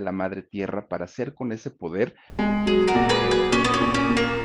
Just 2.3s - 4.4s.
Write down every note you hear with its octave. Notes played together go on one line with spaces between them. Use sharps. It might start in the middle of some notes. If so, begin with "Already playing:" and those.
G#3
F#3 G#4
F#4 A#4
A#2
G#4 B4
F#3
G#4 B4
A#2 C#4
B3
C#4
A#2
C#4
A#2
A#3